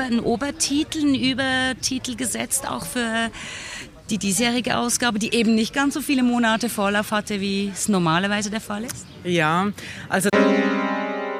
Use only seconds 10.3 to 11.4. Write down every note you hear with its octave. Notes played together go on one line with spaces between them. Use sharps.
G3 G#3 C4 C#4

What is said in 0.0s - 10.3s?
einen Obertitel, einen Übertitel gesetzt, auch für die diesjährige Ausgabe, die eben nicht ganz so viele Monate Vorlauf hatte, wie es normalerweise der Fall ist? Ja, also